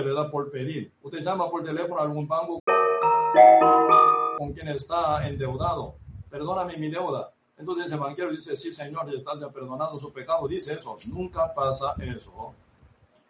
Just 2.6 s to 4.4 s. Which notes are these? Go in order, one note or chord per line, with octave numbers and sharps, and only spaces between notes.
G#4 A#4 C#5 E5 A5
A#5 E6
E4 C#5 D#5 F#5 G5
E4 A#4 B5 C6
G#4 A5 D#6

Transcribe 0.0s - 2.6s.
¿verdad?, por pedir. Usted llama por teléfono a algún banco